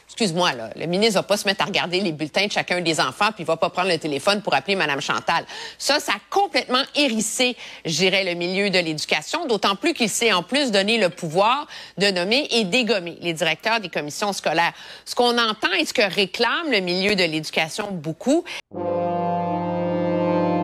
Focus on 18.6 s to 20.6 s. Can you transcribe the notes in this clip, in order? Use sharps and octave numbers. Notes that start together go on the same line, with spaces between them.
G2 F3
D#4
D#4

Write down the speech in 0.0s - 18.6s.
Excuse-moi, là, le ministre va pas se mettre à regarder les bulletins de chacun des enfants, puis il va pas prendre le téléphone pour appeler Madame Chantal. Ça, ça a complètement hérissé, je dirais, le milieu de l'éducation, d'autant plus qu'il s'est en plus donné le pouvoir de nommer et dégommer les directeurs des commissions scolaires. Ce qu'on entend et ce que réclame le milieu de l'éducation, beaucoup,